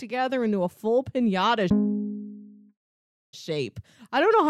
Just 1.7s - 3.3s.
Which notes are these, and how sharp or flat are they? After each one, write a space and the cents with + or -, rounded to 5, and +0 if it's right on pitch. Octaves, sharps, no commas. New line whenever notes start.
G#3 +0 C4 +0